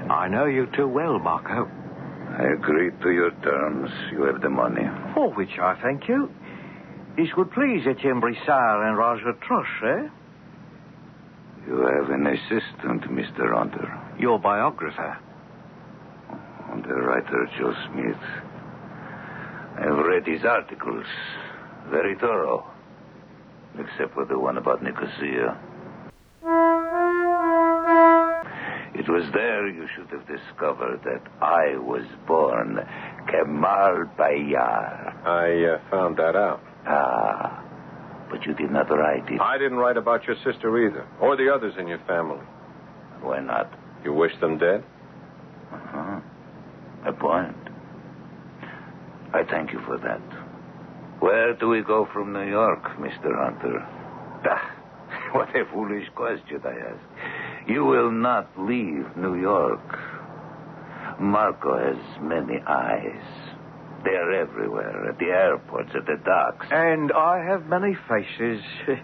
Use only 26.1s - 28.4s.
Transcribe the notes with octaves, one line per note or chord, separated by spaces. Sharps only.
E4
F4
E4
E4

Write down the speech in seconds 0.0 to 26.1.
I know you too well, Marco. I agree to your terms. You have the money. For which I thank you. This would please Etienne Brissard and Roger Trush, eh? You have an assistant, Mr. Hunter. Your biographer. The writer, Joe Smith. I've read his articles. Very thorough. Except for the one about Nicosia.